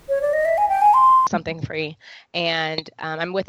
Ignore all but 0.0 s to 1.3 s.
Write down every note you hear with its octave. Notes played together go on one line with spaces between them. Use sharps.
C#5
D5
D#5
E5
G#5
G5
G#5
C6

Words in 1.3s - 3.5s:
something free. And um, I'm with